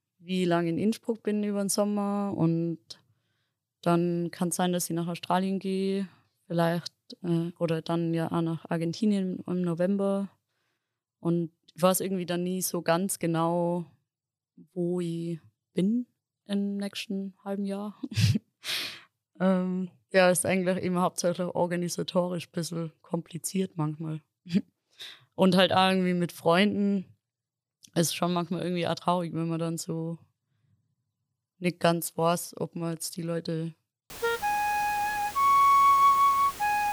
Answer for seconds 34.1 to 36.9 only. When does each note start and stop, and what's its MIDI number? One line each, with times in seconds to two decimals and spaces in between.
34.22 34.35 70
34.42 35.28 80
35.35 36.47 85
36.60 36.90 80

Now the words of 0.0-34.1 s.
wie lange in Innsbruck bin über den Sommer und dann kann es sein, dass ich nach Australien gehe, vielleicht äh, oder dann ja auch nach Argentinien im November. Und ich weiß irgendwie dann nie so ganz genau, wo ich bin im nächsten halben Jahr. ähm, ja, ist eigentlich immer hauptsächlich organisatorisch ein bisschen kompliziert manchmal. Und halt auch irgendwie mit Freunden ist schon manchmal irgendwie auch traurig, wenn man dann so nicht ganz weiß, ob man jetzt die Leute